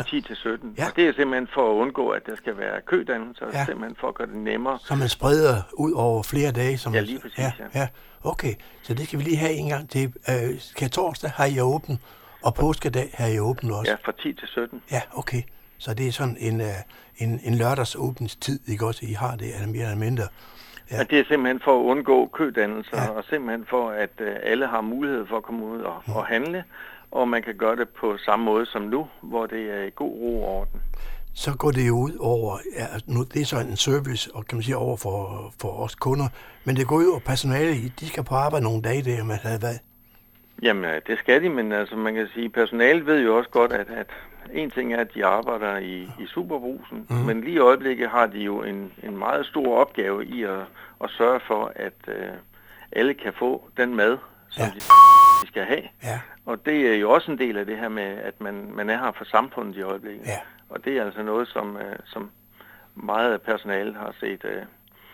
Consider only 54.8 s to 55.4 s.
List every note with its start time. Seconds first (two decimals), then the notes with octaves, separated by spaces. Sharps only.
54.90 C#6